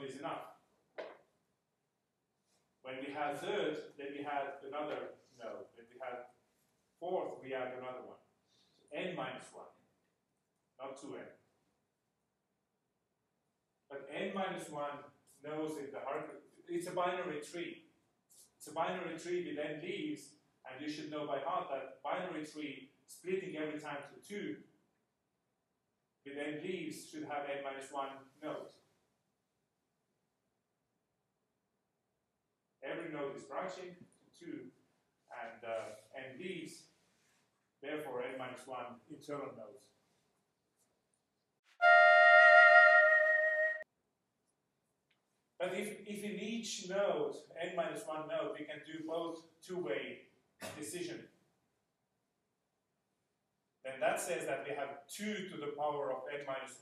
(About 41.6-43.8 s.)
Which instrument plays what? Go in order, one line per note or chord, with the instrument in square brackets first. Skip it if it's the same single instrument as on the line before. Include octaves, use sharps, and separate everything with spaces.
[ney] D#5 [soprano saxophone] F5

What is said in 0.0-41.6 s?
is enough. When we have third, then we have another node. When we have fourth, we add another one. So n minus 1, not 2n. But n minus 1 knows in the hierarchy, it's a binary tree. It's a binary tree with n leaves, and you should know by heart that binary tree splitting every time to 2 with n leaves should have n minus 1 nodes. every node is branching to 2, and, uh, and these, therefore, n minus 1 internal nodes.